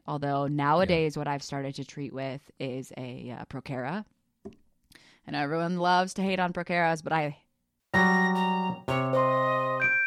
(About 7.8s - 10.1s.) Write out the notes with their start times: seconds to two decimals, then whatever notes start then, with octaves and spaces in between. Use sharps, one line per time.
7.94 F#3 G3 A#6
8.35 A#5
8.88 C3 C#5
9.13 C5 D#5 C6
9.80 G6 D7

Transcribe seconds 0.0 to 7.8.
Although nowadays, what I've started to treat with is a uh, Prokera. And everyone loves to hate on Prokeras, but I